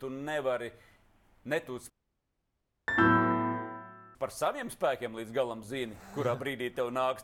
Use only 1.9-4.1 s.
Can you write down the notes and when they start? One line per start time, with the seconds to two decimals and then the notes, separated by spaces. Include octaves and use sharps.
2.88 A6
2.98 A2 F#3 B3 E6 G6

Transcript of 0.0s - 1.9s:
tu nevari. Netūs